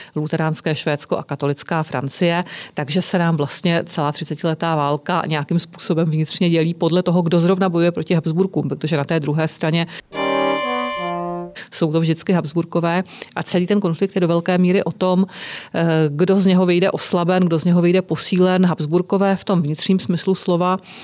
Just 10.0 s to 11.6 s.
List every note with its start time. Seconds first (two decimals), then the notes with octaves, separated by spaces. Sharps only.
10.13 D#3 G3 C#4 D5 C6
10.63 B3 C#5
10.98 F3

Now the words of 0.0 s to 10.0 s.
luteránské Švédsko a katolická Francie, takže se nám vlastně celá 30-letá válka nějakým způsobem vnitřně dělí podle toho, kdo zrovna bojuje proti Habsburkům, protože na té druhé straně